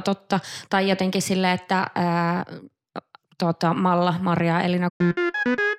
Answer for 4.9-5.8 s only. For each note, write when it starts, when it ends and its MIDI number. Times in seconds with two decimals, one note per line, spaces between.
5.00 5.11 53
5.17 5.29 65
5.34 5.43 80
5.46 5.54 59
5.58 5.73 68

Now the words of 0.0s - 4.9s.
totta. Tai jotenkin sille, että ää, tota, Malla, Maria Elina